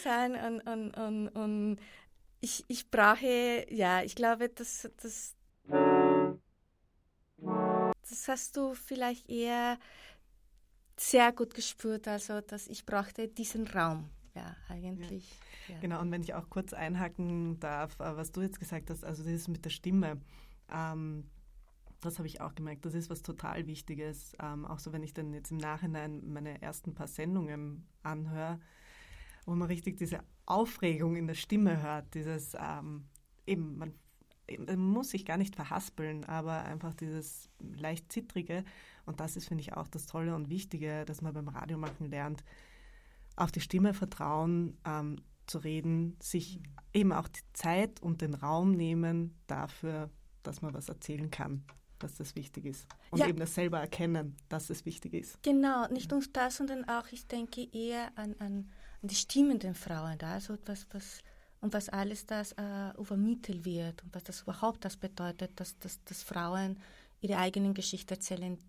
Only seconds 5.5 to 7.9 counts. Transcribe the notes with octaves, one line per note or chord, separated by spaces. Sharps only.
F#2 D3 F#3
D#3 F#3 A3